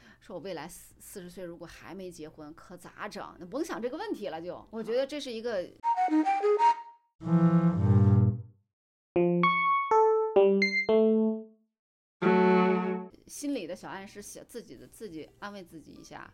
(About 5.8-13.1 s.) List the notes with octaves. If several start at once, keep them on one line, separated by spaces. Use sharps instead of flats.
A#5
F#5
D#4
G5
G#4
A#5
E3 F3
G2 A#2
F3
C#6
A4
G3
C7
A3
F#3 A3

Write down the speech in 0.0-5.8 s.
说我未来四四十岁如果还没结婚，可咋整？那甭想这个问题了。就我觉得这是一个